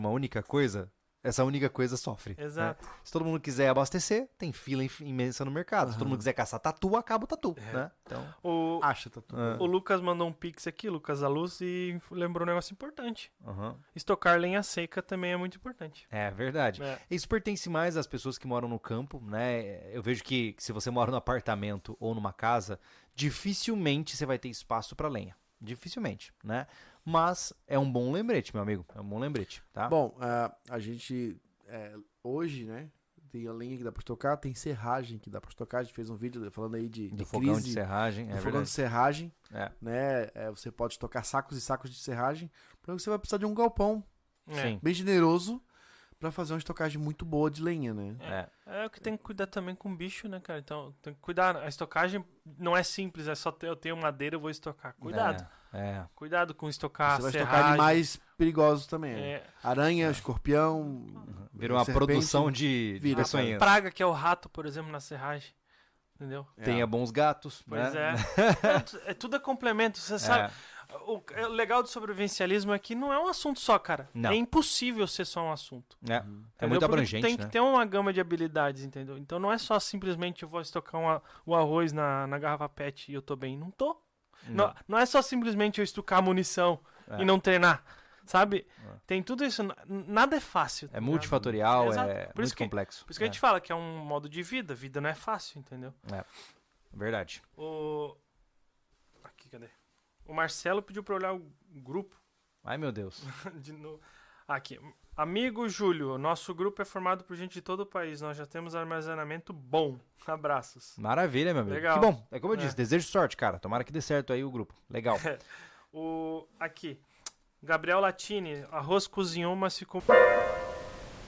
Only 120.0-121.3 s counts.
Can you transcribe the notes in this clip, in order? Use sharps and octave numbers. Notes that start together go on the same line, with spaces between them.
B4 C5 D5 D#5 F5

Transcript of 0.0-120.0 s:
uma única coisa, essa única coisa sofre. né? exato. Se todo mundo quiser abastecer, tem fila imensa no mercado. Se todo mundo quiser caçar tatu, acaba o tatu, É. né? Então, O, Acha. Ah. o Lucas mandou um pix aqui, Lucas Aluz, e lembrou um negócio importante. aham. Estocar lenha seca também é muito importante. é verdade. É. Isso pertence mais às pessoas que moram no campo, né? Eu vejo que se você mora num apartamento ou numa casa, dificilmente você vai ter espaço para lenha. Dificilmente, né? Mas é um bom lembrete, meu amigo. É um bom lembrete, tá? Bom, ah, a gente é, hoje, né? Tem a lenha que dá pra estocar, tem serragem que dá pra estocar. A gente fez um vídeo falando aí de, do de fogão crise, de serragem, do é fogão verdade. de serragem, É. né? É, você pode estocar sacos e sacos de serragem, porque você vai precisar de um galpão. Sim. bem generoso pra fazer uma estocagem muito boa de lenha, né? É. É o que tem que cuidar também com bicho, né, cara? Então, tem que cuidar. A estocagem não é simples, é só ter, eu tenho madeira, eu vou estocar. Cuidado. É. é. Cuidado com estocar você vai serragem. estocar animais perigosos também. né? É, Aranha, escorpião. Vira uma serpente. produção de, de Vira, peçonhas. praga que é o rato, por exemplo, na serragem. Entendeu? É. Tenha bons gatos, Pois né? é. é. É tudo é complemento. Você sabe. O, é, legal do sobrevivencialismo é que não é um assunto só, cara. Não. É impossível ser só um assunto. É, é muito Porque abrangente, Tem né? que ter uma gama de habilidades, entendeu? Então não é só simplesmente eu vou estocar uma- o arroz na, na garrafa PET e eu tô bem. Não tô. Não, não é só simplesmente eu estocar munição É. e não treinar. Sabe? É. Tem tudo isso. Nada é fácil. tá É multifatorial, é Por muito que- complexo. Por isso que a gente fala que é um modo de vida. Vida não é fácil, entendeu? é. Verdade. O. Aqui, cadê? O Marcelo pediu pra olhar o grupo. Ai, meu Deus. De novo. Aqui. Amigo Júlio, nosso grupo é formado por gente de todo o país. Nós já temos armazenamento bom. Abraços. Maravilha, meu amigo. Legal. Que bom. É como eu É. disse, desejo sorte, cara. Tomara que dê certo aí o grupo. Legal. O. Aqui. Gabriel Latini, arroz cozinhou, mas ficou